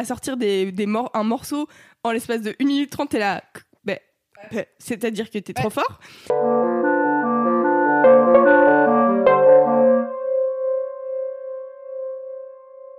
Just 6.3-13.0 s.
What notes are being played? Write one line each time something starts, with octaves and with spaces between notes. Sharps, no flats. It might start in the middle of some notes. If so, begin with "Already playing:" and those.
Already playing: D3 B4
A#3
F3
D4
D3
A#3
F3
D4
D3
A#3 C5
F3
C#5
D4
D3
A#3
G3
D3 C5
D3
A#3